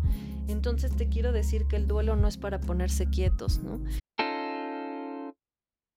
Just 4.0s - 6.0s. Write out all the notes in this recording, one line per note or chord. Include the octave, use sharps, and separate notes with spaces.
C#4 D#4 F4 A4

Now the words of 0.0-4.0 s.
Entonces te quiero decir que el duelo no es para ponerse quietos, ¿no?